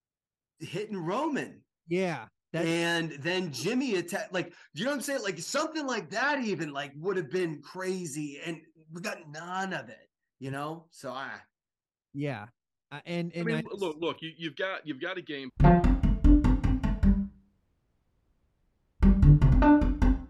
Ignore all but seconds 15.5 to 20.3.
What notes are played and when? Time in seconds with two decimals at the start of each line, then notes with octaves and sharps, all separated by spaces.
15.60 D3
15.64 F3
15.84 C4
16.03 A3
16.24 D4
16.44 C4
16.64 C4
16.83 A3
17.03 G3
19.02 G3
19.22 D3
19.42 C3
19.52 C4
19.62 D4
19.81 C4
20.02 C4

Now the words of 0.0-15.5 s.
hitting Roman. yeah that and then Jimmy attack like you know what I'm saying? Like something like that even like would have been crazy. And we got none of it, you know? So I yeah Uh, and I and mean, I, look, look, you, you've got you've got a game